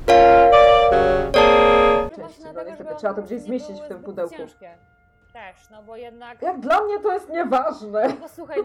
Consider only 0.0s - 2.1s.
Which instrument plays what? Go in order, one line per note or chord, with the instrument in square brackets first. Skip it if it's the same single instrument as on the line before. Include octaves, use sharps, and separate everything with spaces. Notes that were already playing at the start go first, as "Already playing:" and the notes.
[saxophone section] C#4 F4 [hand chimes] A#4 C#5 F5
[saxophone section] D5
C#3 F#3 G3
[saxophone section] A#3 C4 G#4 [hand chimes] C#5 D5 A5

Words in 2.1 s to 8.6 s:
najczęściej, no dlatego, niestety żeby trzeba to gdzieś zmieścić w tym pudełku. ciężkie. Też, no bo jednak... Jak dla mnie to jest nieważne. Bo słuchaj,